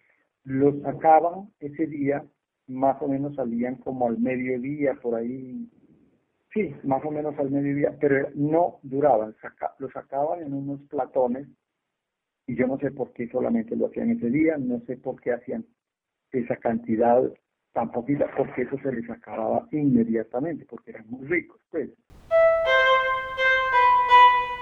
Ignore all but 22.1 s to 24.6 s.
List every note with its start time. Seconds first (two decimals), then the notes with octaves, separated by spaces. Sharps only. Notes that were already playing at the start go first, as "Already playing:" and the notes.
22.31 E5
22.66 C5
23.37 C5
23.73 B4
24.09 B4